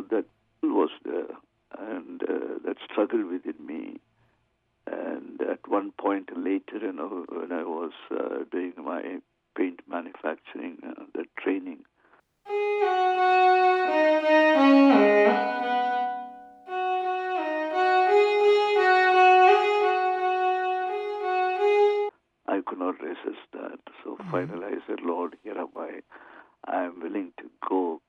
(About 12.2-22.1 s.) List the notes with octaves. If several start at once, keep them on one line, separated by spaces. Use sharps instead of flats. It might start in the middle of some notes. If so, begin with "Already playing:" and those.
G#4
F#4
F#4
D#4
D#4
C#4
G#3
B3
B3
F#4
F#4
D#4
F#4
G#4
G#4
F#4
F#4
G#4
F#4
F#4
G#4
F#4
G#4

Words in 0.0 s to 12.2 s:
that was there, and uh, that struggle within me. And at one point later, you know, when I was uh, doing my paint manufacturing, uh, the training,